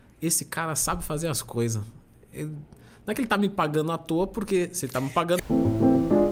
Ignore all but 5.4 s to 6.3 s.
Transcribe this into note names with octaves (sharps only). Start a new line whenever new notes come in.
E3 A3 C4
A2
E3 A3 C4
E3
G#3 D4 F4 G#4